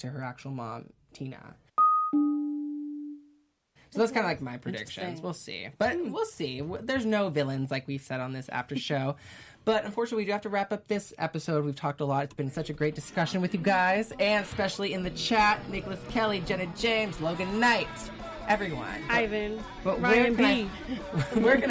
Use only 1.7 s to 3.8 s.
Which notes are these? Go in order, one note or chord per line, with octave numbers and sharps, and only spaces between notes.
D#6
D4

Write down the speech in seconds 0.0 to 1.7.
to her actual mom, Tina.